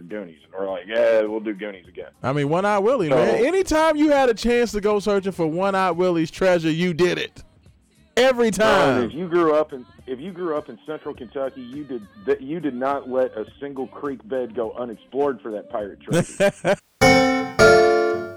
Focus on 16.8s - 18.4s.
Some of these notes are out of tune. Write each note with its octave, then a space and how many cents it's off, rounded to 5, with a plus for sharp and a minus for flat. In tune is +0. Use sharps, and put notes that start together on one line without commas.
C4 +0 A4 +30 F#5 +0
A3 +0 D4 -35 F4 +0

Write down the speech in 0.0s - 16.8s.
Goonies, and we're like, yeah, we'll do Goonies again. I mean, One Eye Willie, So- man. Anytime you had a chance to go searching for One Eye Willie's treasure, you did it. Every And time. if you grew up in if you grew up in Central Kentucky, you did that you did not let a single creek bed go unexplored for that pirate treasure.